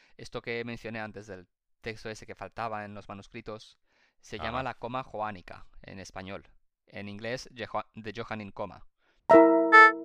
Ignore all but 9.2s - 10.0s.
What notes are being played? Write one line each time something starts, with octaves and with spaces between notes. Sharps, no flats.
E4 A#4 E5 A#5
A4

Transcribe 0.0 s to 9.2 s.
esto que mencioné antes del texto ese que faltaba en los manuscritos. Se llama la coma joánica en español. En inglés, de Johann in coma.